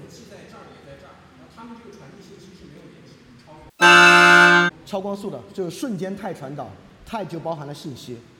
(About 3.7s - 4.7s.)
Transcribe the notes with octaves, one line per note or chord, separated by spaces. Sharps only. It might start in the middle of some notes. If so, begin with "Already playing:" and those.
F3 D4 F5 E6 G6 F7